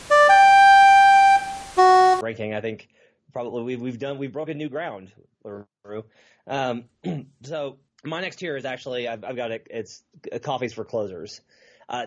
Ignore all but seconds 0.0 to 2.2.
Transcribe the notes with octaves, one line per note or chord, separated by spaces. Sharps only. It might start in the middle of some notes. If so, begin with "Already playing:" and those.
D5
G5
F#4